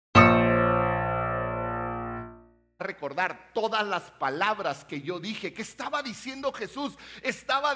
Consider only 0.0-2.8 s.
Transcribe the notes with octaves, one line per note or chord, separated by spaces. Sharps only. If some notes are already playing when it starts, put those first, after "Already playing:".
A#1 C5 C#5 D#6